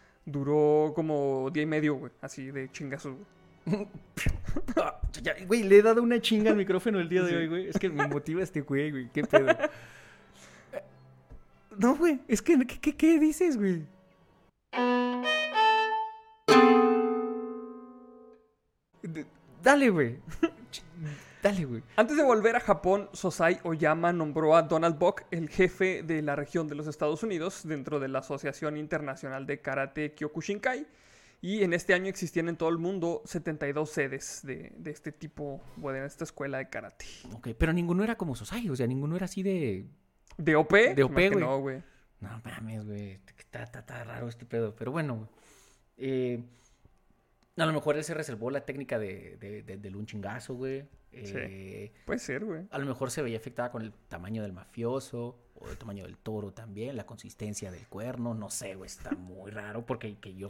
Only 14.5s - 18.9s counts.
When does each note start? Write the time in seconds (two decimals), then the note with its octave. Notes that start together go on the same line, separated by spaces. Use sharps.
14.73 B3
15.24 D#5
15.54 A4
16.48 B3 C4 G#4 A4